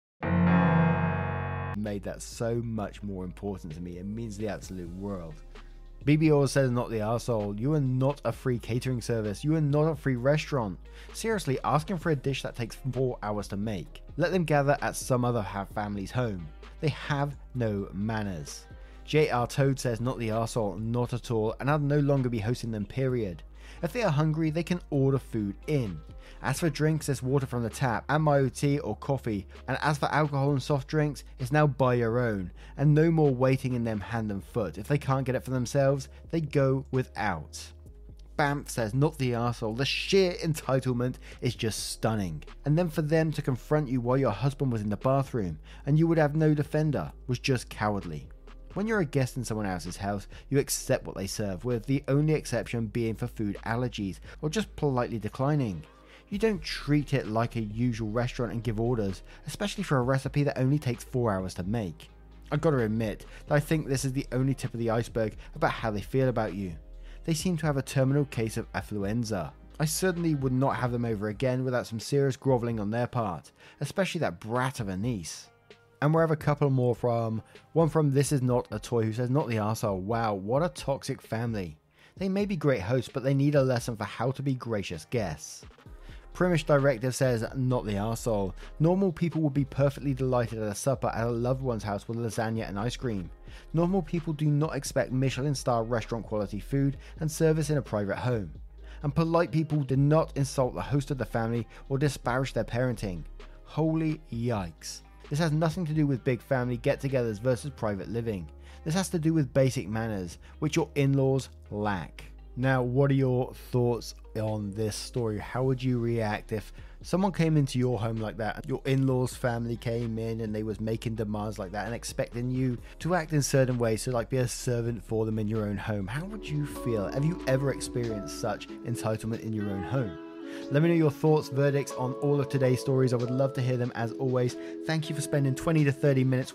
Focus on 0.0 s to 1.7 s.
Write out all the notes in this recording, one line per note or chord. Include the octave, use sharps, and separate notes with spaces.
F#1 F3
F#2
E3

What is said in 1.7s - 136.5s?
made that so much more important to me. It means the absolute world. BBO says, not the asshole. You are not a free catering service. You are not a free restaurant. Seriously, asking for a dish that takes four hours to make. Let them gather at some other half family's home. They have no manners. JR Toad says, not the arsehole, not at all, and I'll no longer be hosting them, period. If they are hungry, they can order food in. As for drinks, there's water from the tap, and my tea or coffee. And as for alcohol and soft drinks, it's now buy your own, and no more waiting in them hand and foot. If they can't get it for themselves, they go without. Bamf says, not the arsehole, the sheer entitlement is just stunning. And then for them to confront you while your husband was in the bathroom, and you would have no defender, was just cowardly. When you're a guest in someone else's house, you accept what they serve, with the only exception being for food allergies or just politely declining. You don't treat it like a usual restaurant and give orders, especially for a recipe that only takes 4 hours to make. I've got to admit that I think this is the only tip of the iceberg about how they feel about you. They seem to have a terminal case of affluenza. I certainly would not have them over again without some serious grovelling on their part, especially that brat of a niece. And we have a couple more from one from This Is Not a Toy who says, Not the arsehole. Wow, what a toxic family. They may be great hosts, but they need a lesson for how to be gracious guests. Primish Director says, Not the arsehole. Normal people would be perfectly delighted at a supper at a loved one's house with lasagna and ice cream. Normal people do not expect Michelin star restaurant quality food and service in a private home. And polite people did not insult the host of the family or disparage their parenting. Holy yikes. This has nothing to do with big family get togethers versus private living. This has to do with basic manners, which your in laws lack. Now, what are your thoughts on this story? How would you react if someone came into your home like that, your in-laws family came in and they was making demands like that and expecting you to act in certain ways to like be a servant for them in your own home? How would you feel? Have you ever experienced such entitlement in your own home? Let me know your thoughts, verdicts on all of today's stories. I would love to hear them as always. Thank you for spending 20 to 30 minutes